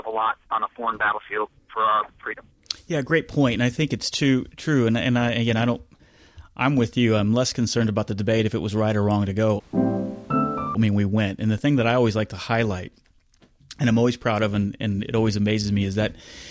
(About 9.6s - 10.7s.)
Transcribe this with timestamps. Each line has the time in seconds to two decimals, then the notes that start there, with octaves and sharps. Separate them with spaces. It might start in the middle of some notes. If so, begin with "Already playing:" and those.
9.73 A2 G3 C4
10.30 D3 A3 C4 E6
10.57 D6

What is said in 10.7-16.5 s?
I mean, we went, and the thing that I always like to highlight, and I'm always proud of, and, and it always amazes me, is that